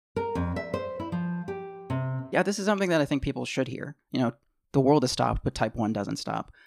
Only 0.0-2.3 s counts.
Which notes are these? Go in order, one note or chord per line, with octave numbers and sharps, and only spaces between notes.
A#4
F2
E5
C5
E4
F3
G4
C3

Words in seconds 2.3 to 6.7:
yeah, this is something that I think people should hear. You know, the world has stopped, but type one doesn't stop.